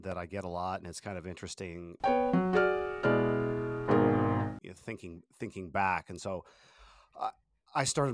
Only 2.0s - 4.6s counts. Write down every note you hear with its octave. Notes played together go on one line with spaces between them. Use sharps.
B3 C#5 G5
F#3
F#4 G#4 D5 F6
B2 G#3 E4 D5 F6
G#1 G#2 B2 A#4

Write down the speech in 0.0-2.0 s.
that I get a lot, and it's kind of interesting